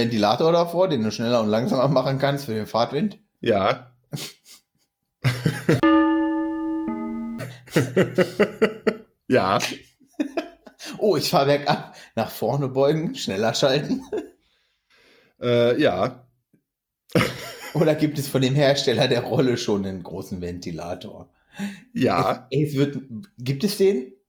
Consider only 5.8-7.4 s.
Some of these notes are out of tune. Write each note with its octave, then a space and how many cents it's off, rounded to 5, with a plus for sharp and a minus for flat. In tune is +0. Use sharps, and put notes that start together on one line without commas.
E4 -45
A#3 -25